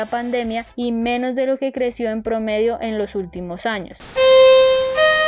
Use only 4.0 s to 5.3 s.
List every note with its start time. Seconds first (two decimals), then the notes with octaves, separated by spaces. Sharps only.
4.16 C5
4.96 D#5